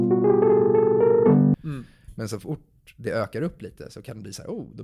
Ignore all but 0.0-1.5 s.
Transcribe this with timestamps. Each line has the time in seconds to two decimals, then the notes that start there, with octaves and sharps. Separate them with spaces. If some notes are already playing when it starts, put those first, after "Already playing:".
Already playing: B2 G3 B3 F4
0.11 F#4
0.24 G#4
0.30 G4
0.42 A4
0.50 G#4
0.75 A4
1.01 A#4
1.25 D3 G3 B3 A4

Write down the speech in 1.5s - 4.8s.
Mm. Men så fort det ökar upp lite så kan det bli så här, oh, då